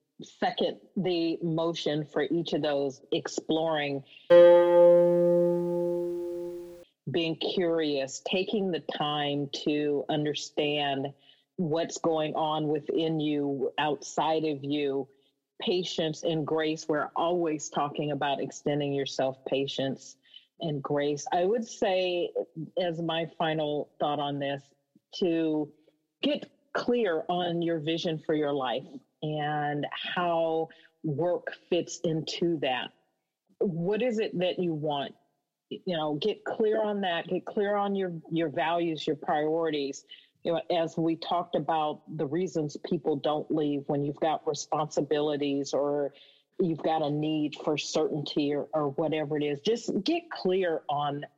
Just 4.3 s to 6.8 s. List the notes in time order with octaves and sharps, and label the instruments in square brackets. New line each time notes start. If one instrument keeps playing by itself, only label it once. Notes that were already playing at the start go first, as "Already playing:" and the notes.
Already playing: [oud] F3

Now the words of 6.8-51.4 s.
being curious, taking the time to understand what's going on within you, outside of you, patience and grace. We're always talking about extending yourself patience and grace. I would say, as my final thought on this, to get clear on your vision for your life and how work fits into that. What is it that you want? You know get clear on that get clear on your your values your priorities. You know as we talked about the reasons people don't leave when you've got responsibilities or you've got a need for certainty or, or whatever it is just get clear on